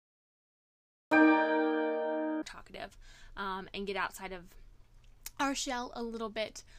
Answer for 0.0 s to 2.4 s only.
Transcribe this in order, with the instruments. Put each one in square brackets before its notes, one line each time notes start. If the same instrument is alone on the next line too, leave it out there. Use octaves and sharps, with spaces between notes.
[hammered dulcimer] A#3 D5 G5 [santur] D#4